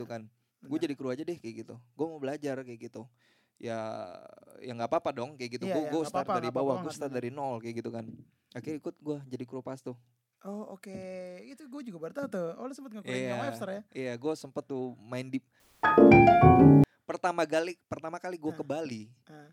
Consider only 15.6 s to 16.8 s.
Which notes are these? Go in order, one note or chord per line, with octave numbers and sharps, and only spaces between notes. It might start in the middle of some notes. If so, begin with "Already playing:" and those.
A5 D#6 G#6
A3 A#3 C#4 F4 D5
D#1 C#2 G5 D7
F5
E1 F2 F#5 C#6
G#2 D3 C#4 G4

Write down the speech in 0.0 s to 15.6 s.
iya. kan gue jadi kru aja deh kayak gitu gue mau belajar kayak gitu ya ya nggak apa-apa dong kayak gitu Iya, gue iya, gue nggak start apa-apa, dari nggak apa-apa bawah gue start dari nol kayak gitu kan akhirnya ikut gue jadi kru pas tuh Oh oke, itu gue juga baru tahu tuh. Oh lu sempet ngekurin iya yeah. Webster ya? iya gue sempet tuh main di